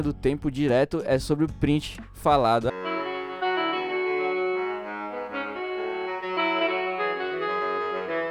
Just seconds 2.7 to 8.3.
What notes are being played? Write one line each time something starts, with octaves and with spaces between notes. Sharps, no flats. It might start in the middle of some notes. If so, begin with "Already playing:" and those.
Already playing: F#2
F#3
E4
C#3
F#3 F#4
F#3 F#4
F#3 F#4
D3 E4
E2 F#4
D3 F#4
D3
F#3
F#3
G#2
G#3
G#2
G#3
G#2 B3
G#2
C#4
G#3
F#4
G#3
A2
F#3
F#3
F#3
F#3 E4
A2
E4
F#3 F#4
F#3
E3 G#4
F#2 F#4
E3
G#4
F#2
F#2
F#2
F#2
E3